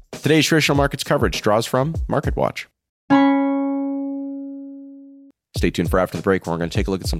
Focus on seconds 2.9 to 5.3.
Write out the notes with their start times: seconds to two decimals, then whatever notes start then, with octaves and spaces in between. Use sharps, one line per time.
3.10 C#4 B5 C#6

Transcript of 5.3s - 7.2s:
Stay tuned for after the break, where we're going to take a look at some